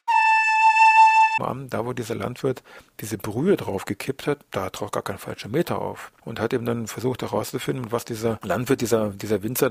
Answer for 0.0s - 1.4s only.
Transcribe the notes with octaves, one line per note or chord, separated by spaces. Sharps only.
A#5
A5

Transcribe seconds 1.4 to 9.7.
mal an, da wo dieser Landwirt diese Brühe drauf gekippt hat, da taucht gar kein falscher Meter auf und hat eben dann versucht herauszufinden, was dieser Landwirt, dieser, dieser Winzer